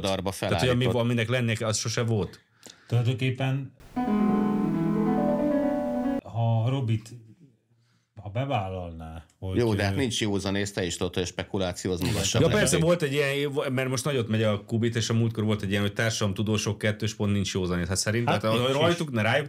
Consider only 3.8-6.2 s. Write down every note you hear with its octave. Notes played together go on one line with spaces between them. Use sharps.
B3
G#3
F#3
D3
E3
E3
G#3
A3
B3
D4
D4
D4
C#4
B3
B3
C#4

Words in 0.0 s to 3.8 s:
darba Tehát, hogy ami, aminek lennék, az sose volt. Tulajdonképpen,